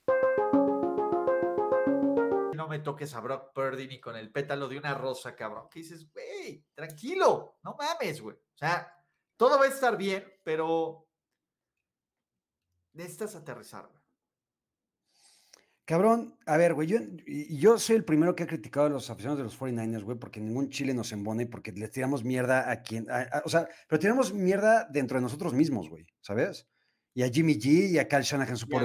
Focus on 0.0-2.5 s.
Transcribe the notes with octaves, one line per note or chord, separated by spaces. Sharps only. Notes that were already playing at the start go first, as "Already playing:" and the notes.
C5
C5
G#4
C#4
G#4
F4
G#4
F4
C5
F4
G#4
C5
C#4
C#4
A#4
G4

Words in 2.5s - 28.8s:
no me toques a Brock Purdy ni con el pétalo de una rosa, cabrón, que dices, güey, tranquilo, no mames, güey. O sea, todo va a estar bien, pero necesitas aterrizar. Cabrón, a ver, güey, yo, yo soy el primero que ha criticado a los aficionados de los 49ers, güey, porque ningún chile nos embona y porque les tiramos mierda a quien, a- a- o sea, pero tiramos mierda dentro de nosotros mismos, güey, ¿sabes? Y a Jimmy G y a Kyle Shanahan, su pobre